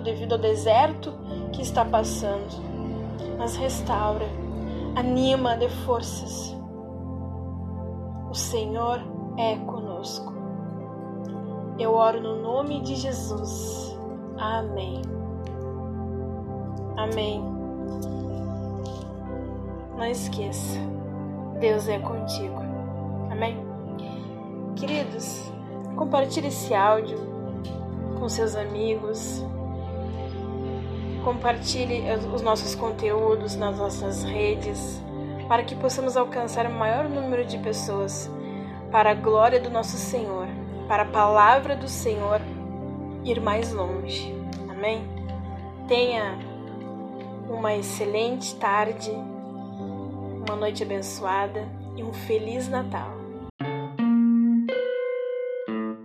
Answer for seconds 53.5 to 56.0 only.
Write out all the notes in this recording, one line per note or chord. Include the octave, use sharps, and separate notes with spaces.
C#3 A4
A#3
B4 C5
A2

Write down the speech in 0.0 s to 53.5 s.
devido ao deserto que está passando. Mas restaura, anima, dê forças. O Senhor é conosco. Eu oro no nome de Jesus. Amém. Amém. Não esqueça, Deus é contigo. Amém? Queridos, compartilhe esse áudio com seus amigos. Compartilhe os nossos conteúdos nas nossas redes para que possamos alcançar o maior número de pessoas para a glória do nosso Senhor, para a palavra do Senhor ir mais longe. Amém? Tenha uma excelente tarde uma noite abençoada e um feliz Natal